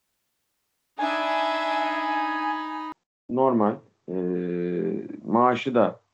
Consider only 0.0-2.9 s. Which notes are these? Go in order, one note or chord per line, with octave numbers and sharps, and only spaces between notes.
D4 D#4 E5 G#5 B5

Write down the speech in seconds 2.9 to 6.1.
normal. E, maaşı da